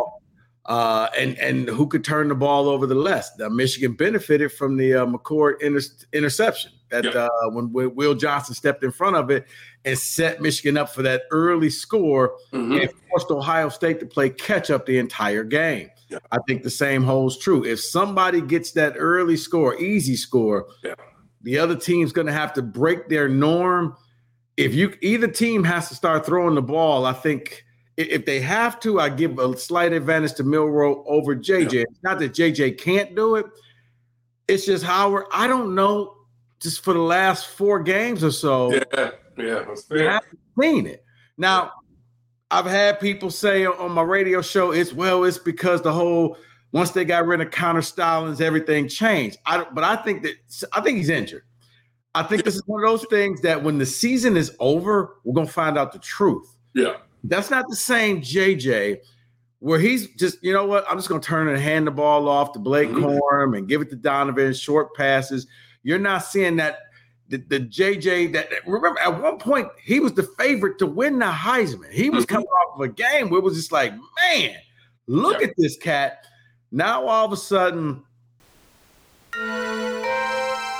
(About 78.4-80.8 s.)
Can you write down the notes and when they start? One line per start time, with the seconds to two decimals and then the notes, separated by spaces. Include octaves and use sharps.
79.33 A3 B4 F6 F#6 A#6
80.03 C5 G5 A#5 C6 E6 A#6 D7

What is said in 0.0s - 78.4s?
Mm-hmm. Uh, and and who could turn the ball over the less? Now, Michigan benefited from the uh, McCord inter- interception that yep. uh, when, when, Will Johnson stepped in front of it and set Michigan up for that early score mm-hmm. and forced Ohio State to play catch up the entire game. Yep. I think the same holds true. If somebody gets that early score, easy score, yep. the other team's going to have to break their norm if you either team has to start throwing the ball, I think if they have to, I give a slight advantage to Milroe over JJ. Yeah. It's not that JJ can't do it. It's just Howard. I don't know. Just for the last four games or so, yeah, yeah, that's fair. haven't seen it. Now, I've had people say on my radio show, it's well, it's because the whole once they got rid of Connor Stalions, everything changed. I but I think that I think he's injured. I think this is one of those things that when the season is over, we're gonna find out the truth. Yeah. That's not the same JJ where he's just, you know what, I'm just gonna turn and hand the ball off to Blake mm-hmm. Corum and give it to Donovan, short passes. You're not seeing that the, the JJ that remember at one point he was the favorite to win the Heisman. He was mm-hmm. coming off of a game where it was just like, man, look yeah. at this cat. Now all of a sudden,